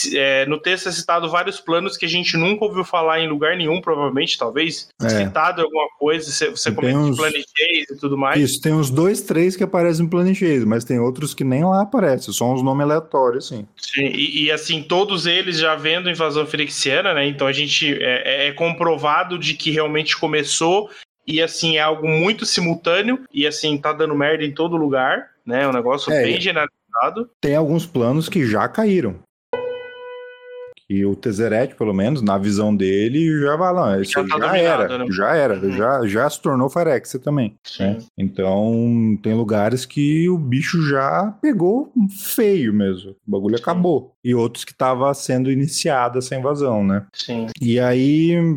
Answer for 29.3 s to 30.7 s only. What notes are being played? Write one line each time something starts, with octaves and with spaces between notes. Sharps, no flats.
B4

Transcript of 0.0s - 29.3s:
é, no texto é citado vários planos que a gente nunca ouviu falar em lugar nenhum, provavelmente, talvez É. citado em alguma coisa, você, você comenta uns- Planeteis e tudo mais. Isso, tem uns dois, três que aparecem no Planeteiro, mas tem outros que nem lá aparecem, só uns nomes aleatórios, assim. Sim, e, e, assim, todos eles já vendo invasão firexiana, né? Então a gente é, é- é comprovado de que realmente começou e assim é algo muito simultâneo e assim tá dando merda em todo lugar, né? É um negócio É. bem generalizado. Tem alguns planos que já caíram.